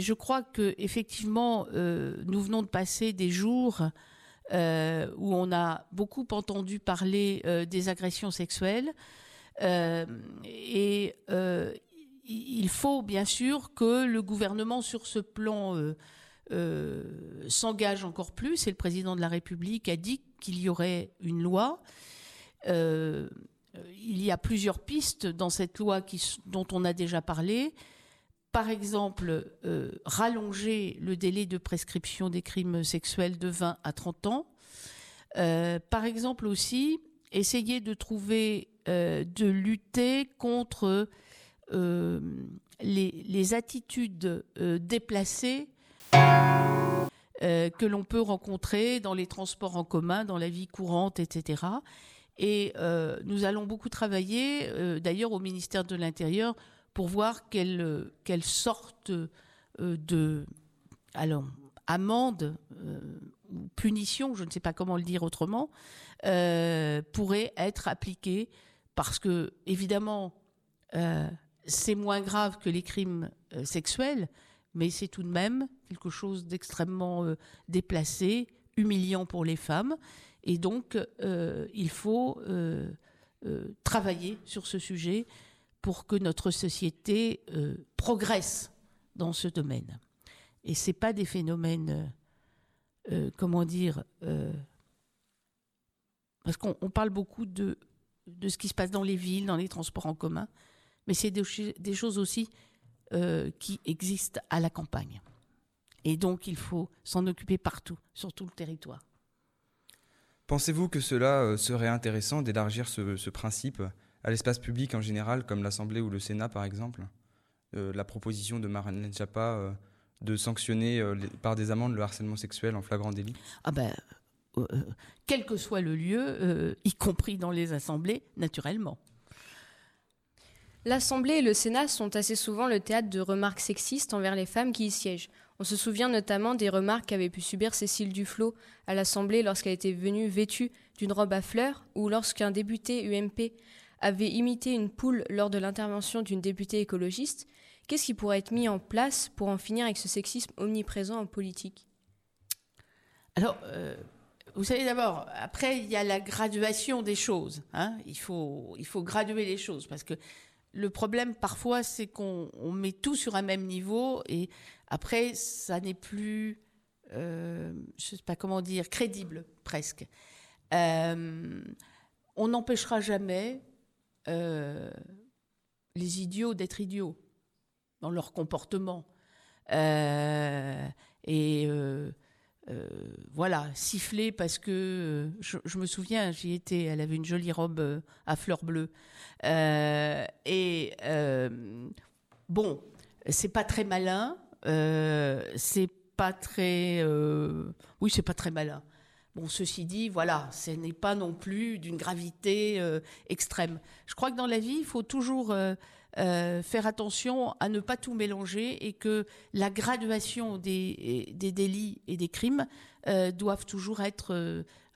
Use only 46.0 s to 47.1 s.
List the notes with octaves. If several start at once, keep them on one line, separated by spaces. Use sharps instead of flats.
A2 C#3 F#3 F4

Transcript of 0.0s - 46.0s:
et, je crois que effectivement, euh, nous venons de passer des jours euh, où on a beaucoup entendu parler des agressions sexuelles. Euh, et euh, il faut bien sûr que le gouvernement sur ce plan euh, s'engage encore plus. Et le président de la République a dit qu'il y aurait une loi. il y a plusieurs pistes dans cette loi dont on a déjà parlé. Par exemple, rallonger le délai de prescription des crimes sexuels de 20 à 30 ans. Par exemple aussi, essayer de trouver euh, de lutter contre euh, les, attitudes euh, déplacées